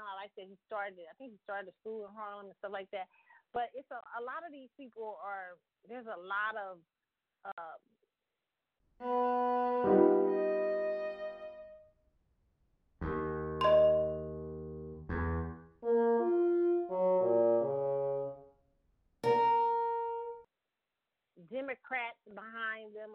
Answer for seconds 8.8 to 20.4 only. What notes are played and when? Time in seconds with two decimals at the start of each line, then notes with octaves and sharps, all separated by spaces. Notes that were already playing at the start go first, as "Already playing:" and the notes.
9.01 B3
9.84 G3 D#4 F4
10.27 D#5
13.01 D#2
13.61 D#5 C6
15.09 E2
15.84 A#3
16.20 F4
16.90 F#3
17.21 A#2
17.61 C#3
19.23 A#4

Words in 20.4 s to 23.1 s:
Democrats behind them.